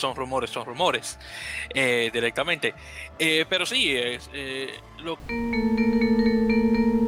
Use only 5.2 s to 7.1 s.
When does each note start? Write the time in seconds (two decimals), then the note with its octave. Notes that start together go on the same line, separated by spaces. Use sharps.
5.29 A#3 A#4
5.53 A3 A4
5.78 A#3 A#4
5.93 A#4
6.02 A3 A4
6.19 A#4
6.26 A3 A4
6.49 A#3 A#4
6.74 A#3 A#4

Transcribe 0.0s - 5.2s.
son rumores, son rumores eh, directamente. Eh, pero sí, es, lo